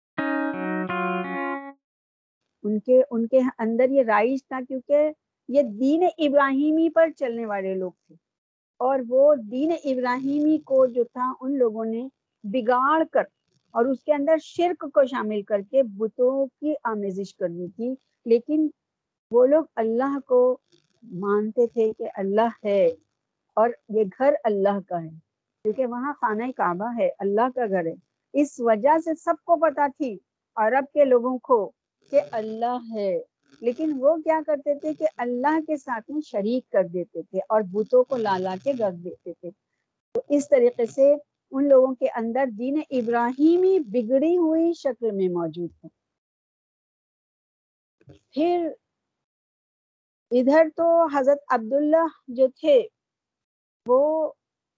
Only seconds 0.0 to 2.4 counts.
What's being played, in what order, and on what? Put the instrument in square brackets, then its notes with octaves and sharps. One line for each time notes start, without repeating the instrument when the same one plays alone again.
[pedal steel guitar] C#4 D#4
F#3
F#3 F4
C#4